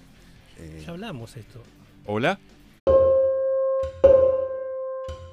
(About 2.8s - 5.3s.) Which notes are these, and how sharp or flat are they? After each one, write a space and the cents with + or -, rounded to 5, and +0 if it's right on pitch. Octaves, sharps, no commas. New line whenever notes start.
C5 +30
C5 +5